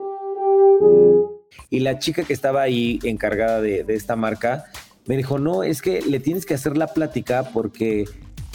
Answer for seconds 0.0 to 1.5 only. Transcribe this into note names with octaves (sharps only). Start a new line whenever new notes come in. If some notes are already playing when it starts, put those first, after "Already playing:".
Already playing: G4
G4
F2 D3 G3 G#4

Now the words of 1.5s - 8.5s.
Y la chica que estaba ahí encargada de, de esta marca, me dijo, no, es que le tienes que hacer la plática porque,